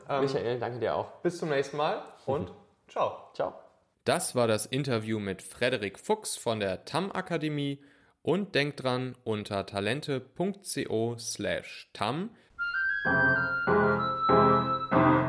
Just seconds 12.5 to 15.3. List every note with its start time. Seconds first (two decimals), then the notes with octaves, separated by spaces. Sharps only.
12.59 F6
12.74 G6
12.89 G#6
13.05 F#1 F2 C3 G6
13.36 F6
13.67 F2 C3 E3 G#3 F#6
13.78 F#6
13.83 F6
13.98 E6
14.15 E6
14.29 F2 C3 E3 G#3
14.92 G1 F2 C3 D#3 D#6